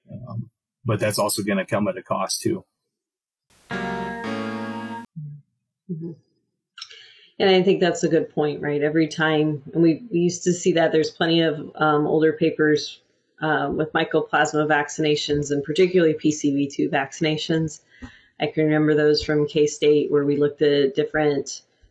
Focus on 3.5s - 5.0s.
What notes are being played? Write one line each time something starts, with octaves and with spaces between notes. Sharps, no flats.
C#2 F#3 G3 A#3
A2 A3 C#4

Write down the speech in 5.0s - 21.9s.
Mm-hmm. And I think that's a good point, right? Every time, and we, we used to see that there's plenty of um, older papers um, with mycoplasma vaccinations and particularly PCV2 vaccinations. I can remember those from K State where we looked at different